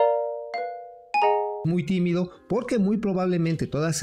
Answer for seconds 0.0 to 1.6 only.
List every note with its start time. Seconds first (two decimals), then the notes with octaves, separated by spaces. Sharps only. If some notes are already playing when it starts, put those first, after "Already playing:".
Already playing: A#4 D5 F5 A#5
0.54 B4 F5
1.14 G#5
1.22 G#4 D#5 F#5 A#5